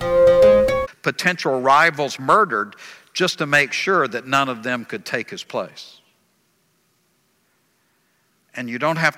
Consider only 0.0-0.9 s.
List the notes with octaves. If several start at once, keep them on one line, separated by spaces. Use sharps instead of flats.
F3
F3
G#3
C#5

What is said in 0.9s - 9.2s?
potential rivals murdered just to make sure that none of them could take his place. And you don't have